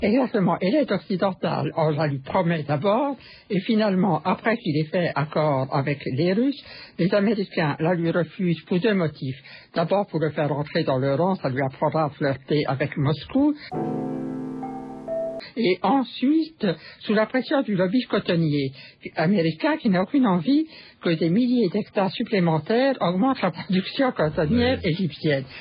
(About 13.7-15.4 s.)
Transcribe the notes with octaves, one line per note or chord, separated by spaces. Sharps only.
C3 D#3 A3 C4 E4 F#5
G5
E5